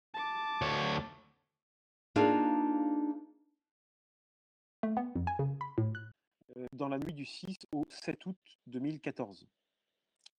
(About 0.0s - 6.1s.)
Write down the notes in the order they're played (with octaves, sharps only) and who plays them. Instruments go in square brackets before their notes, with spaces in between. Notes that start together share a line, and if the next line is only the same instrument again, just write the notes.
[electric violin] A5 D6
[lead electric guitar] D2 C#5
[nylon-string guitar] A#3 D4 D#4 F4 G#4 B4
[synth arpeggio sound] A3
B3
F2
G#5
C#3
B5
A2
F#6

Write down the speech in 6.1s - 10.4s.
euh, dans la nuit du 6 au 7 août 2014.